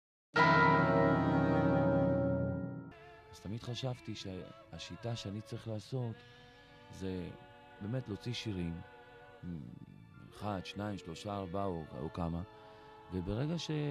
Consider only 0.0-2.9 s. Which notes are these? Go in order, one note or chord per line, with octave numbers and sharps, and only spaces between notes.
B1 F2 D#3 E3 C#4 A#4 E5 B5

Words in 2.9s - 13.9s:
אז תמיד חשבתי שהשיטה שאני צריך לעשות זה באמת להוציא שירים, אחד, שניים, שלושה, ארבעה או, או כמה, וברגע ש,